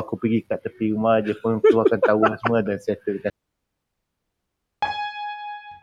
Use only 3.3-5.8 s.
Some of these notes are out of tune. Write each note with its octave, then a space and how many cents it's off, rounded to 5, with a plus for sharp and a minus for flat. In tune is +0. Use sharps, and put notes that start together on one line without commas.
G#5 -5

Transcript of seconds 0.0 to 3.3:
aku pergi kat tepi rumah dia pun keluarkan tawar semua dan settlekan